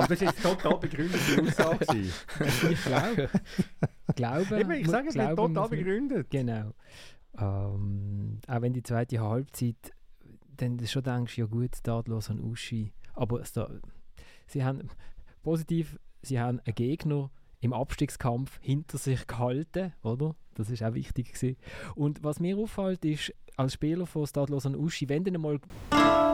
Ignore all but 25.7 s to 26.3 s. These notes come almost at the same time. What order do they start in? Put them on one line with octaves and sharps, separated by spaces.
D4 F5 E4 E5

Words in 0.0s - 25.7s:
Aber das ist jetzt total begründete Aussage. ich glaube. glaube Eben, ich sage es nicht total begründet. Genau. Ähm, auch wenn die zweite Halbzeit, dann schon denkst, ja gut, Dadlos an Uschi. Aber da, sie haben positiv, sie haben einen Gegner im Abstiegskampf hinter sich gehalten, oder? Das ist auch wichtig gewesen. Und was mir auffällt, ist, als Spieler von Stadlos an Uschi, wenn du dann mal